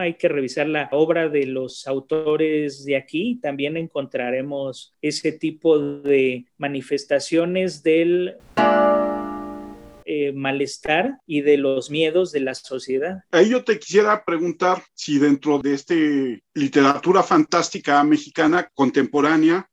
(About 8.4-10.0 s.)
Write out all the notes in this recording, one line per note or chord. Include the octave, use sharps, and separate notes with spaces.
G#3 A#3 D4 F4 D5 E5